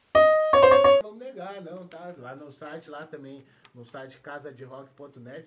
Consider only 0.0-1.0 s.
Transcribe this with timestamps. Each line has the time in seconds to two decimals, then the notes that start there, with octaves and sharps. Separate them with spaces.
0.15 D#5
0.53 C#5
0.62 C5
0.71 C#5
0.84 C#5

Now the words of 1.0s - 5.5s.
vamos negar, não, tá? Lá no site, lá também, no site casaderock.net,